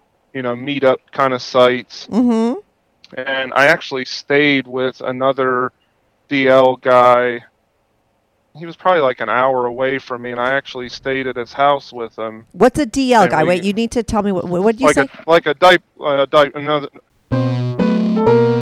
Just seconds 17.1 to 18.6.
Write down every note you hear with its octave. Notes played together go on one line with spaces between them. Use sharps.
B2 C4 C5
F#3 A3 B3 B4
A4
B2 A#3 A#4